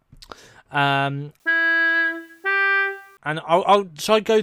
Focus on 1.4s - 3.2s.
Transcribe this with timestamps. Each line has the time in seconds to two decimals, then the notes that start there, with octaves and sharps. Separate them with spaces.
1.47 E4
2.45 G4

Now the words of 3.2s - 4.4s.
and I'll, I'll shall I go